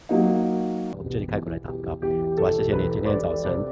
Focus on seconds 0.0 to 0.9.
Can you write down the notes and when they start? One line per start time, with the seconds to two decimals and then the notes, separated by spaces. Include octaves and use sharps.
0.09 F#3 A#3 D#4